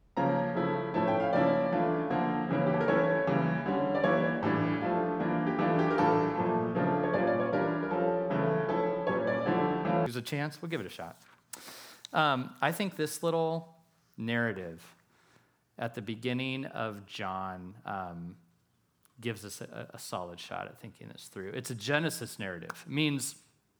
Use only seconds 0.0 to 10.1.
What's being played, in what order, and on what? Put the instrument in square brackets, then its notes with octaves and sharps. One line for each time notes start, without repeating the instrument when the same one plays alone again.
[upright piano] C#3 F3 A#3 C#4 A#5
C#3 F3 A3 E4
A2 F3 A3 C#4 E4 A5
G5
F5
C#3 F3 A#3 C#4 E4 D5
E3 A3 D4 F4
D3 F3 A#3
C#3 E3 A#3 C#4
G4
A4
A#4
E3 A3 C#4 E4 C#5
C#3 E3 G3 A#3
D3 G3 C#4
D5
E3 A#3 E4 C#5
A2 E3 G3 D4
F3 A3 D4 F4
E3 A#3 D4 F4
G4
E3 A3 D4 F4 A4
G4
A#4
A2 E3 A3 D4 F4 A4
A#2 F3 A3
C#3 F3 A3 D4 F4 A#4
C#5
A#2 G3 C#4 F4 D5
D5
C#5
E3 G3 D4 F4 A#4
A#4
F3 C#4 F4 A4
C#3 E3 A3
F3 C#4 E4 A4
A#2 G3 C#4 C#5
D5
D3 F3 A3 E4
E3 A3 C#4 F4